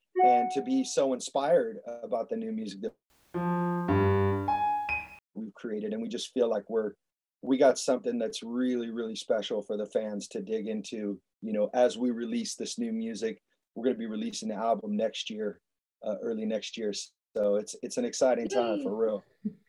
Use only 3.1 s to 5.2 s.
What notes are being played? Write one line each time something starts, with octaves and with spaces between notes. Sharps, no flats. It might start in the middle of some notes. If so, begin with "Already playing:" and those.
F3
G2
G#5
D#7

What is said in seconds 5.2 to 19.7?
we've created. And we just feel like we're we got something that's really really special for the fans to dig into you know as we release this new music we're going to be releasing the album next year uh, early next year so it's it's an exciting time for real